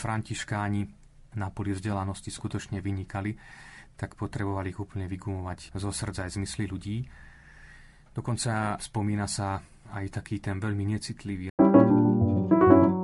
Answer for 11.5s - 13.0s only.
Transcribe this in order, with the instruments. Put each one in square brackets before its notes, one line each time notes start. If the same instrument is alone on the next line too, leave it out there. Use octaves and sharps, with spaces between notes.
[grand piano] G3 C#4 E4
A#2 C#4 E4
A#2 D4
G3
G2
F#3
F#3 E4
F#4
G2 C#4 E4
F#3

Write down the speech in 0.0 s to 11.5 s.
františkáni na poli vzdelanosti skutočne vynikali, tak potrebovali ich úplne vygumovať zo srdca aj zmysly ľudí. Dokonca spomína sa aj taký ten veľmi necitlivý